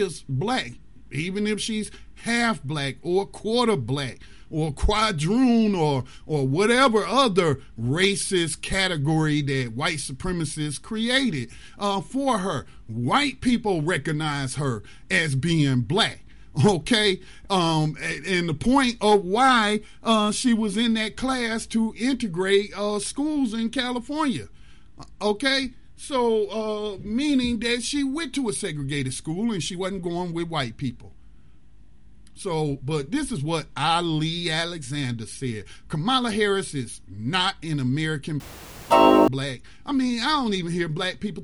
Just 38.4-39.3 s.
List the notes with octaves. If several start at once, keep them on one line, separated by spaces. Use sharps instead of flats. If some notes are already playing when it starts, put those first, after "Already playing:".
G#1 C4 D5 E5 A#5 C#6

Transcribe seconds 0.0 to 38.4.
is black, even if she's half black or quarter black or quadroon or or whatever other racist category that white supremacists created uh, for her. White people recognize her as being black. Okay, um, and the point of why uh, she was in that class to integrate uh, schools in California. Okay, so uh, meaning that she went to a segregated school and she wasn't going with white people. So, but this is what Ali Alexander said. Kamala Harris is not an American